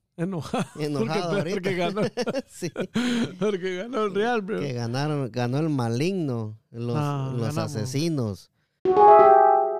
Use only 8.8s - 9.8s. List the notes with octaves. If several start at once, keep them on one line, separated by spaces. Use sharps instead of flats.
F#4
G#4
E5
G4